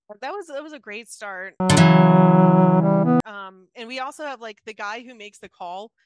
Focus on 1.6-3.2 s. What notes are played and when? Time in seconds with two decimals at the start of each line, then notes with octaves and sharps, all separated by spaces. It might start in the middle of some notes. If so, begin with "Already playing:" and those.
Already playing: F#3
1.70 D3
1.77 C#3 E3
2.82 G3
3.05 B3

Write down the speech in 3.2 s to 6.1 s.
Um, and we also have like the guy who makes the call.